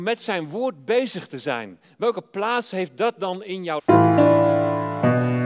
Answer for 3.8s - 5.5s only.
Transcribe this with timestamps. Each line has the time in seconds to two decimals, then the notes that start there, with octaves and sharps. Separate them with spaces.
3.88 A2 E3 F4
4.18 D4
5.03 B2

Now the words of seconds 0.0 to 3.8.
met zijn woord bezig te zijn? Welke plaats heeft dat dan in jouw